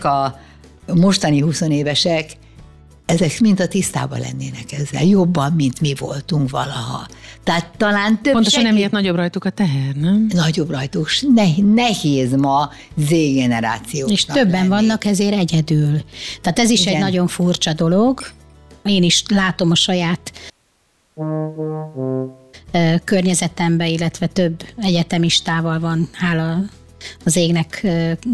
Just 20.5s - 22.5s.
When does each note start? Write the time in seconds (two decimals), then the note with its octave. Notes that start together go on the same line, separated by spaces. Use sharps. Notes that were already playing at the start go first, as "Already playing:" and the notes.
21.19 D#3
21.57 D#3
21.96 C3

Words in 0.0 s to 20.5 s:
a mostani 20 évesek, ezek mind a tisztában lennének ezzel, jobban, mint mi voltunk valaha. Tehát talán több Pontosan segít- emiatt nagyobb rajtuk a teher, nem? nagyobb rajtuk, ne, nehéz ma Z-generációsnak És többen lenni. vannak ezért egyedül. Tehát ez is Igen. egy nagyon furcsa dolog. Én is látom a saját